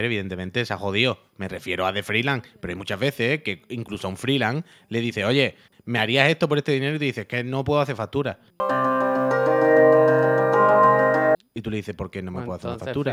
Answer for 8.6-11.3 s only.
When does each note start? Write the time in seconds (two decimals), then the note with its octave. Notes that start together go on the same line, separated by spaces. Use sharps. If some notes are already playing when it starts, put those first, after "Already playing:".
Already playing: G3 C5
8.69 C3 D5
8.84 C3
9.00 G3
9.15 C3
9.31 C3 A#4
9.46 D#3
9.61 D#3
9.76 C3
9.92 C3
10.08 C3
10.23 G3
10.38 G3
10.52 G#3 A#4
10.69 G#3
10.83 C3
10.99 C3
11.14 D#3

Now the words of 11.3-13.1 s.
Y tú le dices, ¿por qué no me puedo hacer una factura?